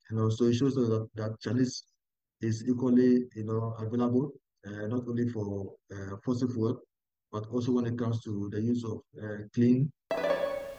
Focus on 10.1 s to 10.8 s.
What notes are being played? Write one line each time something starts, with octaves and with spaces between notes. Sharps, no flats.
E5
B4
D5
C#5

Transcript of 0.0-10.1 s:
You know, so it shows that, that Chinese is equally, you know, available uh, not only for uh, fossil fuel, but also when it comes to the use of uh, clean